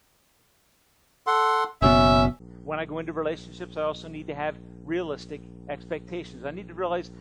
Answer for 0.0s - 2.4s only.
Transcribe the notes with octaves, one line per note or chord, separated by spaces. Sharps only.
A4 F#5 C6
F#1 B2 B3 C#4 E5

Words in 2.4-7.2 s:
When I go into relationships, I also need to have realistic expectations. I need to realize